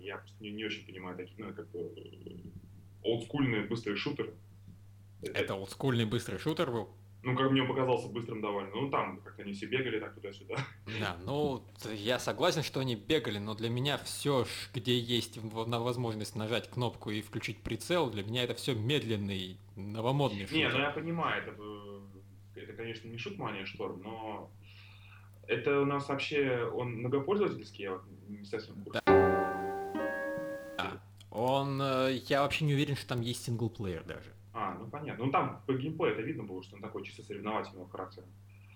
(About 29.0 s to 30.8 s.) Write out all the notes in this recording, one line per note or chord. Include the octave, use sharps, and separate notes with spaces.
F#2 D4 G4
D#4 C#5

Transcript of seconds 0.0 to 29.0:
Я просто не, не очень понимаю такие, ну, как бы, э, олдскульные быстрые шутеры. Это олдскульный быстрый шутер был? Ну, как мне показался быстрым довольно. Ну, там как-то они все бегали так туда-сюда. Да, ну, я согласен, что они бегали, но для меня все, где есть на возможность нажать кнопку и включить прицел, для меня это все медленный, новомодный шутер. Не, ну я понимаю, это, это конечно, не шутмания шторм, но это у нас вообще, он многопользовательский, я вот не совсем в курсе.